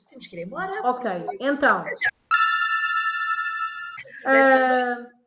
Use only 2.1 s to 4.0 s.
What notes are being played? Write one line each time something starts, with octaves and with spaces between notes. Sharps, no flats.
E6 F6 A6